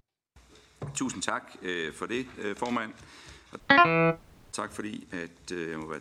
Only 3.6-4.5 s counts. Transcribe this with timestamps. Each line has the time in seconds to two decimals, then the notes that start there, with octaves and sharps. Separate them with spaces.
3.70 C#4
3.78 F4
3.85 E3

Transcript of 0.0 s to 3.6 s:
Tusind tak øh, for det, øh, formand. Og